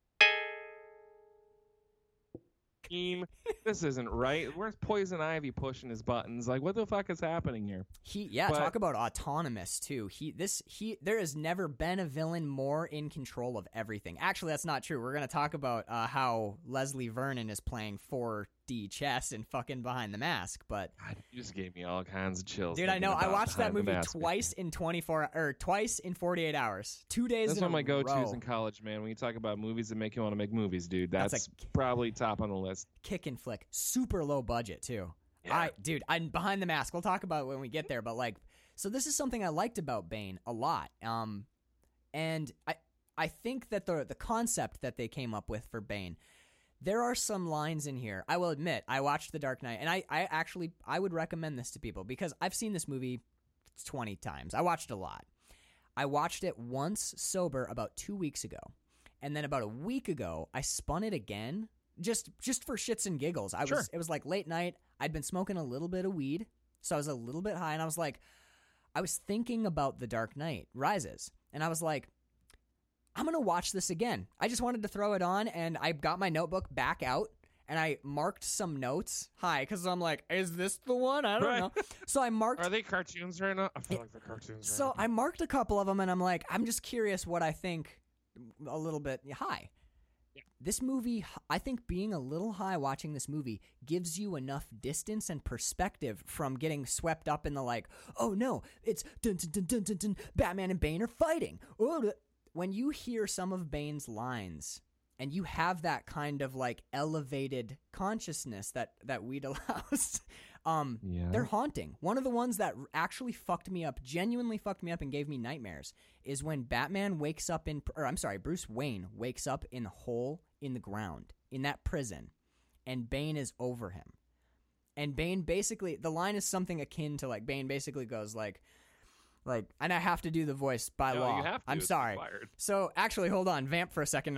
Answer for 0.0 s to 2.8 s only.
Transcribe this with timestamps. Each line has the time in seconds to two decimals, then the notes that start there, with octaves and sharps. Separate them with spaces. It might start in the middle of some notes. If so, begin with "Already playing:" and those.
0.21 G#4 A4 D#5 G#5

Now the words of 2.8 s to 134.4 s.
a scheme. This isn't right. Where's Poison Ivy pushing his buttons? Like what the fuck is happening here? He yeah, But- talk about autonomous too. He this he there has never been a villain more in control of everything. Actually, that's not true. We're gonna talk about uh, how Leslie Vernon is playing 4D chess and fucking behind the mask. But God, you just gave me all kinds of chills. dude, I know I watched that movie twice in 24 or twice in 48 hours. Two days. That's one of my go-tos in college, man. When you talk about movies that make you want to make movies, dude, That's that's, a- probably top on the list. kick and flick, super low budget too. Yeah. I dude, I'm behind the mask. We'll talk about it when we get there, but like, so this is something I liked about Bane a lot. Um, and I I think that the the concept that they came up with for Bane, there are some lines in here. I will admit, I watched The Dark Knight, and I I actually I would recommend this to people because I've seen this movie twenty times. I watched a lot. I watched it once sober about two weeks ago, and then about a week ago I spun it again just just for shits and giggles. I Sure. was it was like late night. I'd been smoking a little bit of weed, so I was a little bit high, and I was like, I was thinking about The Dark Knight Rises, and I was like. I'm gonna watch this again. I just wanted to throw it on, and I got my notebook back out, and I marked some notes. Hi, because I'm like, is this the one? I don't Right. know. So I marked Are they cartoons right now? I feel like they're cartoons. so right I marked a couple of them, and I'm like, I'm just curious what I think. A little bit high. This movie, I think, being a little high watching this movie gives you enough distance and perspective from getting swept up in the like, oh no, it's dun dun dun Batman and Bane are fighting. Oh, when you hear some of Bane's lines and you have that kind of like elevated consciousness that that weed allows, um, Yeah. they're haunting. One of the ones that actually fucked me up, genuinely fucked me up, and gave me nightmares is when Batman wakes up in, or I'm sorry, Bruce Wayne wakes up in the hole in the ground in that prison, and Bane is over him. And Bane basically, the line is something akin to like Bane basically goes like, like, and I have to do the voice by No, law. you have to. I'm It's sorry. required. So actually, hold on, vamp for a second.